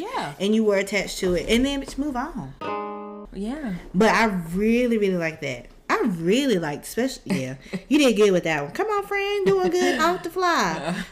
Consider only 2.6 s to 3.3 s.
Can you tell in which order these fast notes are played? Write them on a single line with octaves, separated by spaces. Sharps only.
D#4 D4 G#3